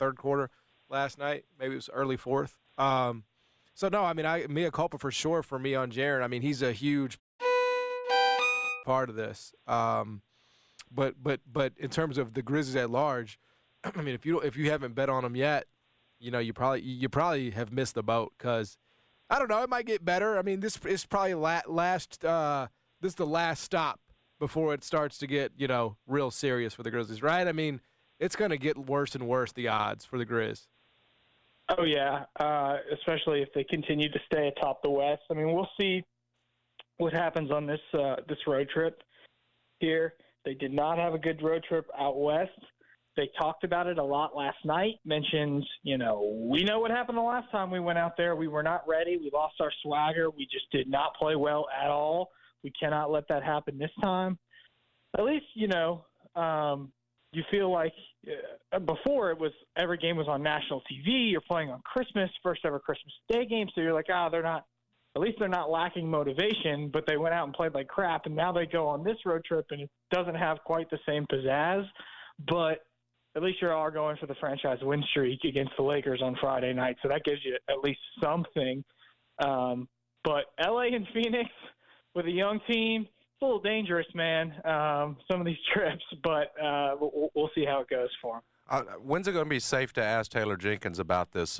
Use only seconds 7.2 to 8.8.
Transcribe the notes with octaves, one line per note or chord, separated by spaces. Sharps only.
B4
B4 G5
D#6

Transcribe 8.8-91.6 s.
part of this. Um, but but but in terms of the Grizzlies at large, I mean, if you if you haven't bet on them yet, you know you probably you probably have missed the boat because I don't know. It might get better. I mean, this is probably la- last. Uh, this is the last stop before it starts to get you know real serious for the Grizzlies, right? I mean, it's going to get worse and worse. The odds for the Grizz. Oh yeah, uh, especially if they continue to stay atop the West. I mean, we'll see what happens on this uh, this road trip here. They did not have a good road trip out west. They talked about it a lot last night. Mentioned, you know, we know what happened the last time we went out there. We were not ready. We lost our swagger. We just did not play well at all. We cannot let that happen this time. At least, you know, um, you feel like uh, before it was every game was on national TV. You're playing on Christmas, first ever Christmas Day game, so you're like, ah, they're not at least they're not lacking motivation, but they went out and played like crap, and now they go on this road trip and it doesn't have quite the same pizzazz, but at least you are going for the franchise win streak against the Lakers on Friday night, so that gives you at least something. Um, but LA and Phoenix with a young team, it's a little dangerous, man. Um, some of these trips, but uh, we'll, we'll see how it goes for them. Uh, when's it going to be safe to ask Taylor Jenkins about this?